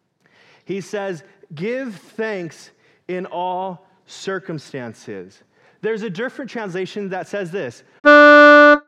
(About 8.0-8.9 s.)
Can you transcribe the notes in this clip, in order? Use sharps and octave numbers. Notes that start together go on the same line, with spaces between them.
D4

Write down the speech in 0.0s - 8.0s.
He says, "Give thanks in all circumstances." There's a different translation that says this